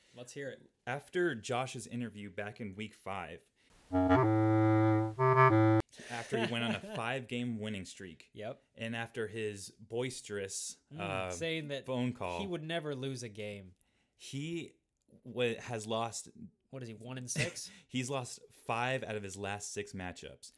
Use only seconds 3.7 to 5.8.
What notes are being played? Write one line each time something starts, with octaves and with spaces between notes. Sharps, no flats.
F#2
F#2
C3
A2
C3
C3
A2